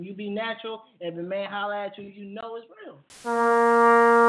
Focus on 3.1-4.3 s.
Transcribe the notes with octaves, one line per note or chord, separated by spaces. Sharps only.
A#3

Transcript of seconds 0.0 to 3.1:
You be natural. If a man holler at you, you know it's real.